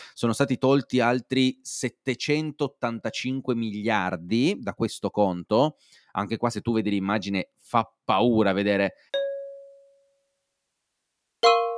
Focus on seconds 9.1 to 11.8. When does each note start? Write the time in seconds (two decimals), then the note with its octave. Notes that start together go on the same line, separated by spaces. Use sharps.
9.14 C#5
11.43 A#4 F5 C6 C#6 E6 D#7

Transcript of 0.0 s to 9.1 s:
sono stati tolti altri 785 miliardi da questo conto. Anche qua se tu vedi l'immagine fa paura vedere